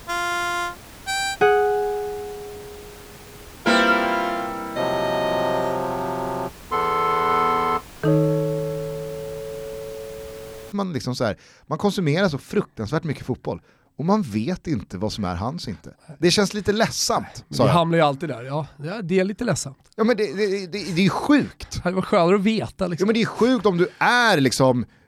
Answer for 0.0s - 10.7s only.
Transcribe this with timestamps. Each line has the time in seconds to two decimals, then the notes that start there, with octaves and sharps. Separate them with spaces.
0.09 F4
1.07 G5
1.41 G#4 F#5
3.66 G3 A#3 C4 E4 F4 A#4 B4
4.76 C3 F3 F#3 D#5
6.71 E2 B3 A4 C6
8.03 D#3 D#4 A4 C#5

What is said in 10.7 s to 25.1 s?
man, liksom så här, man konsumerar så fruktansvärt mycket fotboll och man vet inte vad som är hans inte. Det känns lite ledsamt, sa Vi hamnar ju alltid där, ja det- är lite ledsamt. Ja, men det, det, det, det är sjukt. Det var skönare att veta liksom. Ja, men det är sjukt om du är liksom